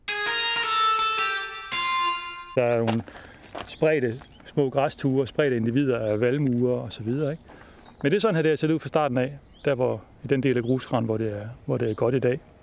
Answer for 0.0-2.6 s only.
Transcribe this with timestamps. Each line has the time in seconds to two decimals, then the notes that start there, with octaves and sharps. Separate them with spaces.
0.09 G#4
0.27 A#4
0.57 A#4
0.64 A4
1.00 A4
1.19 G4
1.73 F4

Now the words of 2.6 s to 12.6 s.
Der er nogle spredte små græsture, spredte individer af valmuer og så videre. Ikke? Men det er sådan her, det er set ud fra starten af, der hvor, i den del af grusgræn, hvor det er, hvor det er godt i dag.